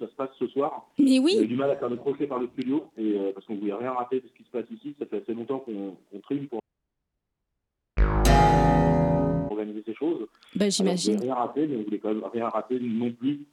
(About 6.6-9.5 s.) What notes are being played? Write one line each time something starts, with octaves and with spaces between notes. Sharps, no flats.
G#1
E2 C#3